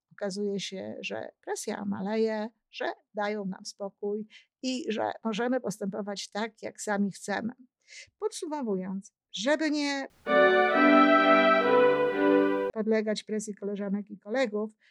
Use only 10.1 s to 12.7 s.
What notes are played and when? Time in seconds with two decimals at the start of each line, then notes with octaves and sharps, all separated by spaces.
10.27 F#3 A3 C4 D5 F#5
10.73 G3 B3 D4 E5 G5
11.17 G3 B3 D4
11.64 D3 A3 C4 G4 B4
12.09 D3 G3 D4 G4 B4